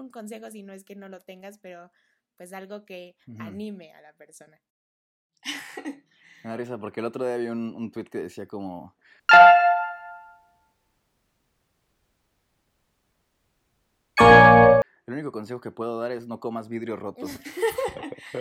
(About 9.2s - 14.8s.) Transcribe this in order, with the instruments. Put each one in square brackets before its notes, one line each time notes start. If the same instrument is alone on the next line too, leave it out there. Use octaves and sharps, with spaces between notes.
[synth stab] F5 A5 F6
[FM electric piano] A#1 A#3 C#5 D5 G#5 C#7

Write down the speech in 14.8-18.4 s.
el único consejo que puedo dar es no comas vidrio roto.